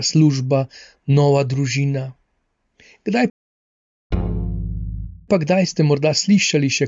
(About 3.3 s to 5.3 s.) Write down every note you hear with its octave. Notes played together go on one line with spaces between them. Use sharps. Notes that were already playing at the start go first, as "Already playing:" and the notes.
G#1 F2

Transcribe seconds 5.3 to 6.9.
pa kdaj ste morda slišali še